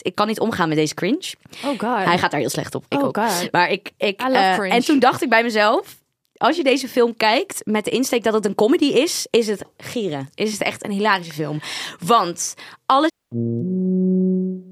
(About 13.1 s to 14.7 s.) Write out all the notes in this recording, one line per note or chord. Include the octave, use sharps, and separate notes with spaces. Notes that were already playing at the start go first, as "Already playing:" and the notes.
A#2
F#3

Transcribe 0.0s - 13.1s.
ik kan niet omgaan met deze cringe. Oh god. Hij gaat daar heel slecht op. Ik Oh ook. God. Maar ik, ik I love eh, cringe. en toen dacht ik bij mezelf, als je deze film kijkt met de insteek dat het een comedy is, is het gieren. Is het echt een hilarische film. Want alle